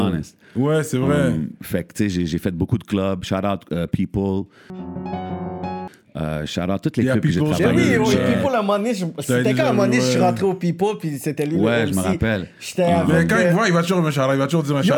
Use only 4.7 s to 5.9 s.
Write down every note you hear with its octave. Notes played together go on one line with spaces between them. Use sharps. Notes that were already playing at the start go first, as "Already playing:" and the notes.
Already playing: F#3
F2
F#3
G#5
F#2 F#5
F3
F#2
F#3 G#5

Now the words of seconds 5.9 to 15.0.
Uh, shout out toutes les Yeah, clubs que j'ai People, Eh travaillé. oui, oui. People, à un moment donné, je- c'était quand à un moment donné, je suis rentré au People, puis c'était lui Ouais, le je me MC. rappelle. J'étais Ah. Mais avec. quand il euh, voit, il va toujours me shout Il va toujours dire un shout